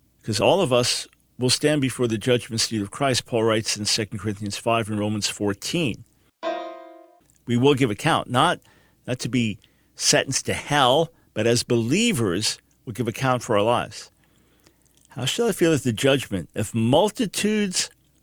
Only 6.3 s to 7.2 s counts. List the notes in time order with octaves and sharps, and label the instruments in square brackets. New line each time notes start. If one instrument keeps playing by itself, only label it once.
[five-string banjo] E4 F4 C5 D5 D#5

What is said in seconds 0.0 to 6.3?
Because all of us will stand before the judgment seat of Christ, Paul writes in 2 Corinthians 5 and Romans 14.